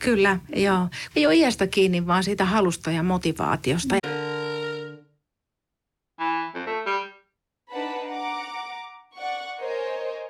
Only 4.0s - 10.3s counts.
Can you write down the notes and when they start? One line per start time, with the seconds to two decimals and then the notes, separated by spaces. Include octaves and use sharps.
4.04 D3 A#4
6.20 E3
6.55 F2
6.67 A3
6.86 G3
7.69 D4 D#4 B4 F#5 A5 B5
8.06 F#5 A#5 D6
9.14 D5 F#5 C#6
9.58 A#4 C5 C#5 D#5 G#5